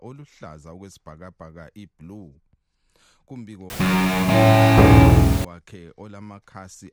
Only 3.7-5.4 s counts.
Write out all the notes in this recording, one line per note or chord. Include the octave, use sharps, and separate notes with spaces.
F#2
A2 C#4 E5
B1 E2 G#2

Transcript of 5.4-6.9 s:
wakhe olamakhasi